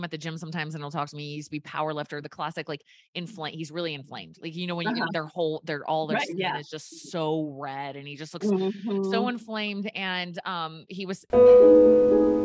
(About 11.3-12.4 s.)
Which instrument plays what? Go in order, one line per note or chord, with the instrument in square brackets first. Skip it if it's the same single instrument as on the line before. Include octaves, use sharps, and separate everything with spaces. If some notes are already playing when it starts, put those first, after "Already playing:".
[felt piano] A3 [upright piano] B3
[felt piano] D#4 G#4
A3
D#4 G#4